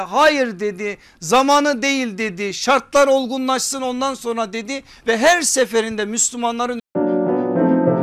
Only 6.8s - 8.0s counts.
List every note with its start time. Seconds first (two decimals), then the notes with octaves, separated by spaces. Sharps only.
6.95 F#3 A#3 D4
7.25 A#2 F#3 B3 D4
7.54 F3 A3 C4 D#4
7.84 C3 F3 A3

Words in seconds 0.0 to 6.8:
hayır dedi zamanı değil dedi şartlar olgunlaşsın ondan sonra dedi ve her seferinde Müslümanların